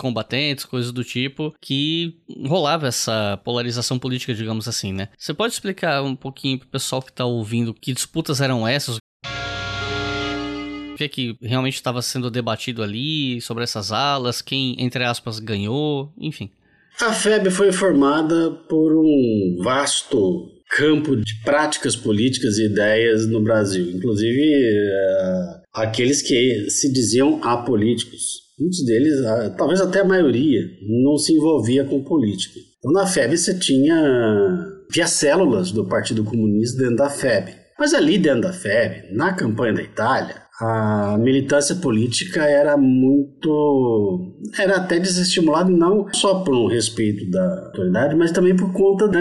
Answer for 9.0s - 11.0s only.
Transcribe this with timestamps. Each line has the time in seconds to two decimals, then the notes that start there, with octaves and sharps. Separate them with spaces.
9.25 B1 G2 C#3 A#3 C#5 F5
9.78 D4 G#4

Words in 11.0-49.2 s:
que é que realmente estava sendo debatido ali sobre essas alas, quem entre aspas ganhou, enfim. A FEB foi formada por um vasto campo de práticas políticas e ideias no Brasil, inclusive uh, aqueles que se diziam apolíticos. Muitos deles, uh, talvez até a maioria, não se envolvia com política. Então na FEB você tinha via células do Partido Comunista dentro da FEB. Mas ali dentro da FEB, na campanha da Itália, a militância política era muito. era até desestimulada, não só por um respeito da autoridade, mas também por conta da